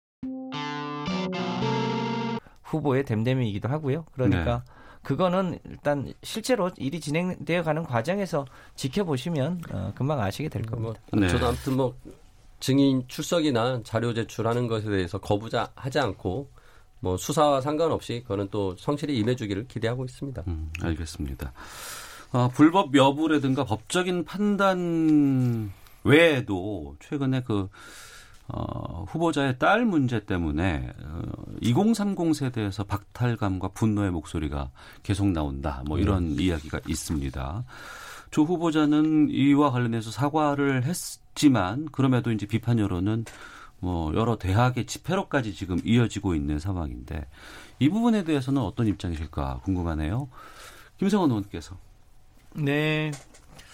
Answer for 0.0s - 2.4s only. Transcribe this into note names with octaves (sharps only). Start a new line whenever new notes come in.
C4
D3
E2 F#3 D5
B2 F3
C3 A3 A#3 A4